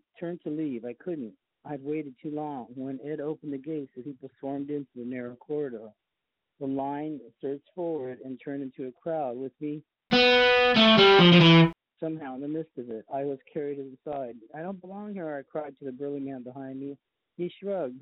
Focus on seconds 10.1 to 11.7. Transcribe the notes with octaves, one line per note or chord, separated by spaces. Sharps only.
B3
A3
G3
F3
F3
E3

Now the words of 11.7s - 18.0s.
Somehow, in the midst of it, I was carried aside. I don't belong here, I cried to the burly man behind me. He shrugged.